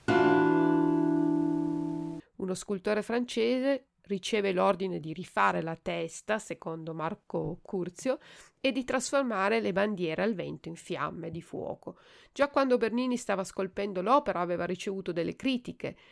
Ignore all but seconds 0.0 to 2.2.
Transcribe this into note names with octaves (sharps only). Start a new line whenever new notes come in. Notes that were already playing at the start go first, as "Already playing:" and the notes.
E3 D4 F4 F#4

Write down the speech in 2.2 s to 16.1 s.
Uno scultore francese riceve l'ordine di rifare la testa, secondo Marco Curzio, e di trasformare le bandiere al vento in fiamme di fuoco. Già quando Bernini stava scolpendo l'opera aveva ricevuto delle critiche